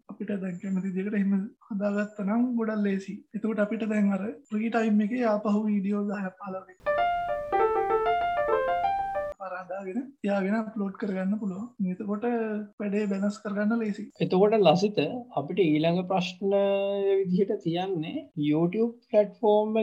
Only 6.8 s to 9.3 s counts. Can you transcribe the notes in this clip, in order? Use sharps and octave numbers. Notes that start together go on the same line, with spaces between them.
D5
F5
D5
G4
A4
G4
A4
F5
F5
D5
A4
C5
F5
G5
G5
D5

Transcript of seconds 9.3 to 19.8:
පරාදාගෙන යාගෙන ප්ලෝඩ් කරගන්න පුළුව නතකොට වැඩේ බැනස් කරගන්න ලේසි එතකොට ලසිත අපිට ඊළඟ ප්‍රශ්න විදිහට තියන්නේ YouTube පලට්ෆෝර්ම්